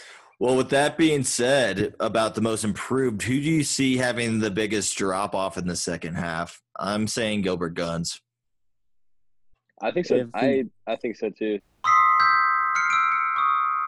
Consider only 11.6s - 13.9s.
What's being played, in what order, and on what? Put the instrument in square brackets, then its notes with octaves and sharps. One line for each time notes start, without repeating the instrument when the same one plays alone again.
[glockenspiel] C6 D#6 E6 B6 C7
E6 G6 B6
F6 C7 C#7
E6 D7
C#7
C#6 D#6